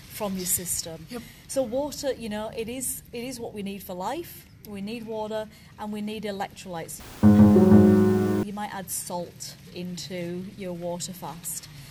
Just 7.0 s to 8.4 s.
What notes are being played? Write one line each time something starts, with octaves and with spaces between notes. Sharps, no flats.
G#2
G#2
F#3
G#2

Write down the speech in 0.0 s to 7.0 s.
from your system. Yep. So water, you know, it is it is what we need for life. We need water and we need electrolytes.